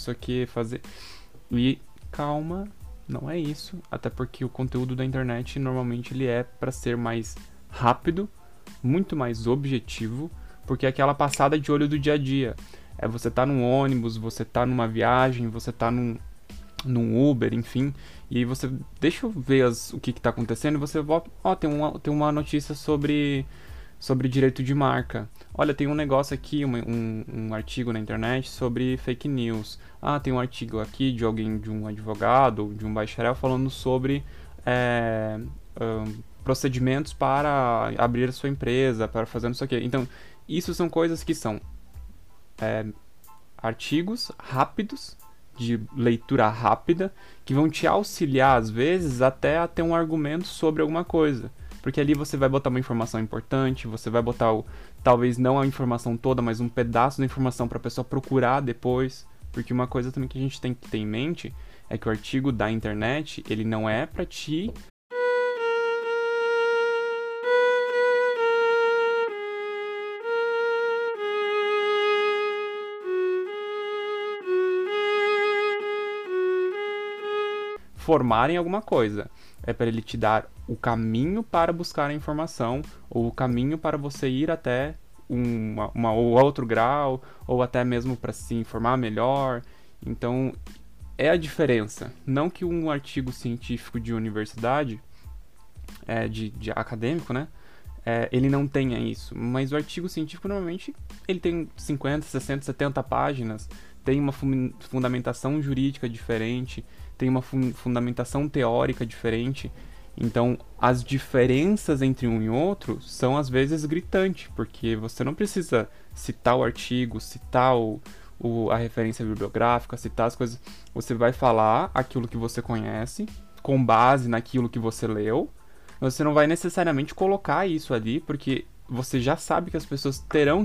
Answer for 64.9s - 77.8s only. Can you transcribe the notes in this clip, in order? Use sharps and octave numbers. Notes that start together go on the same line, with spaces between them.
B4
A#4
A#4
B4
B4
A#4
G#4
A#4
G#4
F#4
G#4
F#4
G#4
G#4
F#4
G#4
G#4